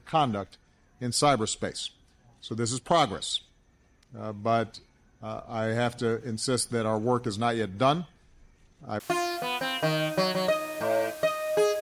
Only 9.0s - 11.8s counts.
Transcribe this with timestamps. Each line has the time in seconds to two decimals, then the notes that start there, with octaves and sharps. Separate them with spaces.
9.10 F4
9.42 B3
9.61 C4
9.83 D#3
10.17 F#3
10.35 F#3
10.48 D#5
10.81 A2
11.23 D#5
11.57 G#4